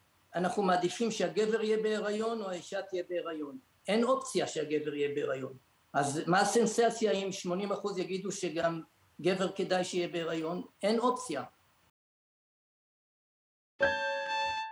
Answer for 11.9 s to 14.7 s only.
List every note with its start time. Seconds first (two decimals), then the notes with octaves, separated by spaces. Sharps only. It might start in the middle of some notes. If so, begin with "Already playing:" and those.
13.81 C#5 A5 G6 G#6
14.27 A5